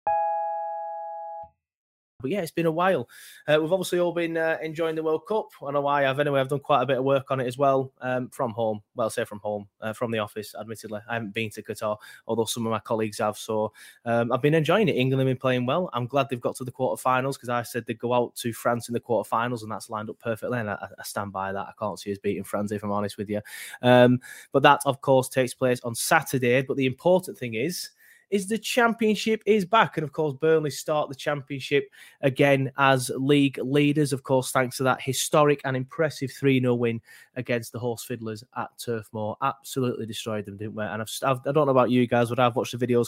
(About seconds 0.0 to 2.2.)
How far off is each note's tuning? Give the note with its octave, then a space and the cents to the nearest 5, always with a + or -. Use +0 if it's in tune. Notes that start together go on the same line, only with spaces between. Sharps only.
E5 +10 G#5 +0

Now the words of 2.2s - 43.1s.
But yeah, it's been a while. Uh, we've obviously all been uh, enjoying the World Cup. I know why I've anyway. I've done quite a bit of work on it as well um, from home. Well, say from home, uh, from the office. Admittedly, I haven't been to Qatar, although some of my colleagues have. So um, I've been enjoying it. England have been playing well. I'm glad they've got to the quarterfinals because I said they'd go out to France in the quarterfinals, and that's lined up perfectly. And I, I stand by that. I can't see us beating France if I'm honest with you. Um, but that, of course, takes place on Saturday. But the important thing is is the championship is back. And of course, Burnley start the championship again as league leaders, of course, thanks to that historic and impressive 3 0 win against the Horse Fiddlers at Turf Moor. Absolutely destroyed them, didn't we? And I've, I've, I do not know about you guys, but I've watched the videos